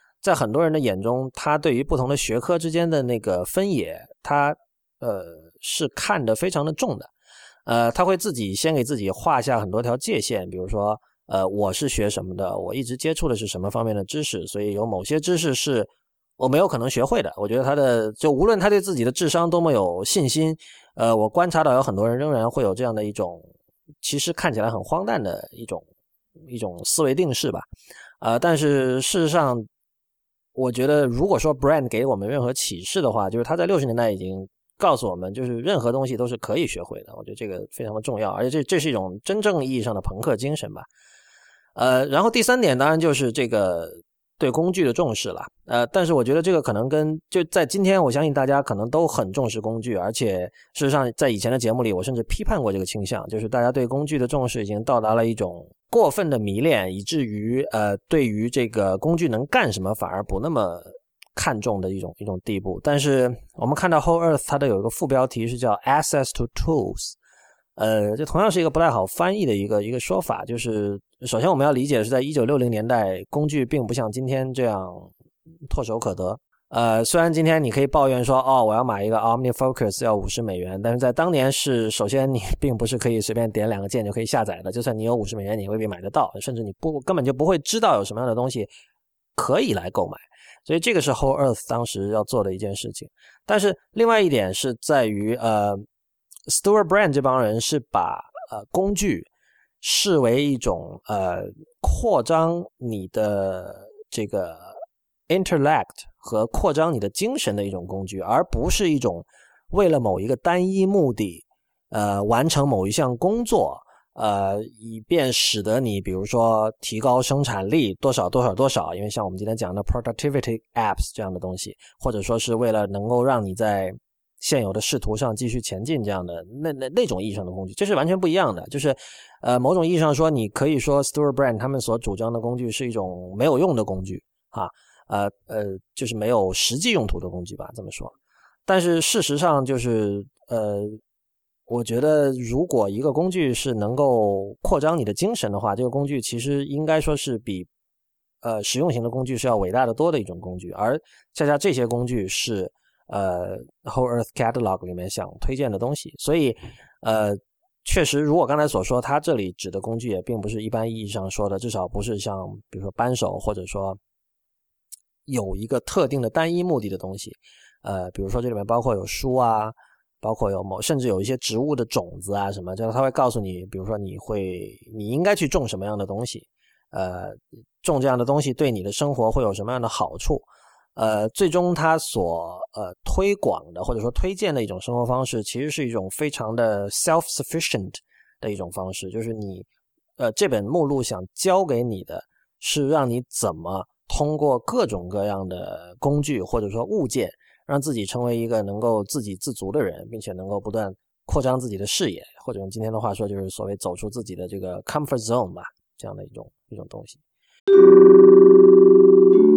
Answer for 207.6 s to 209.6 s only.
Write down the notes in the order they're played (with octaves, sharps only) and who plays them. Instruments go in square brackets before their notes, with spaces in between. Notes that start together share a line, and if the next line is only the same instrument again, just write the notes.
[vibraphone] G4
F#3 C4 E4 F#4
A3 D4 F#4